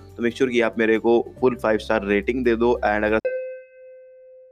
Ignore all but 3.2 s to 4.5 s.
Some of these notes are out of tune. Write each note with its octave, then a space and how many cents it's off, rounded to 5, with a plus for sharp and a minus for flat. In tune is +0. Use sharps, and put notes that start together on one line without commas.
C5 -25